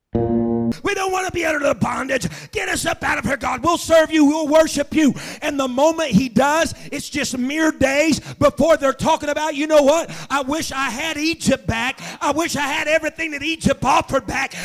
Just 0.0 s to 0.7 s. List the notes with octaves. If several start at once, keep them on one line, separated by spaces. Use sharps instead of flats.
A#2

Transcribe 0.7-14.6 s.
We don't want to be under the bondage. Get us up out of here, God. We'll serve you. We'll worship you. And the moment he does, it's just mere days before they're talking about, you know what? I wish I had Egypt back. I wish I had everything that Egypt offered back.